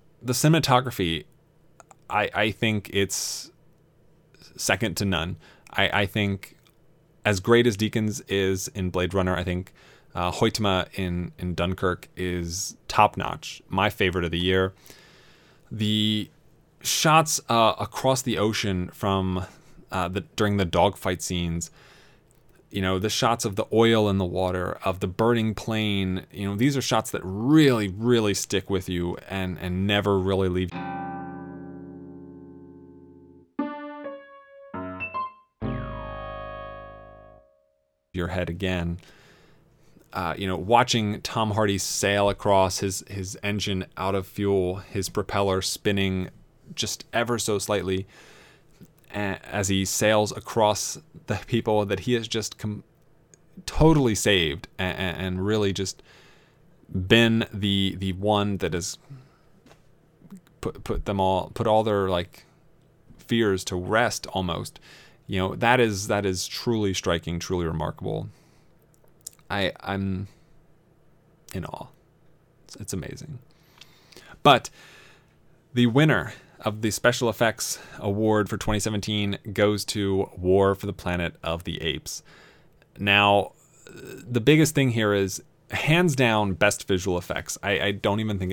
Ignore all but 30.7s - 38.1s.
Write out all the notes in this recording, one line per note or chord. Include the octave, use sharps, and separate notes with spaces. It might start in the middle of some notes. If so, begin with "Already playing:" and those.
F2 C#3 G3
D4
C#5
F#2
E7
C6
G#1 A2 C3 C#5 D#5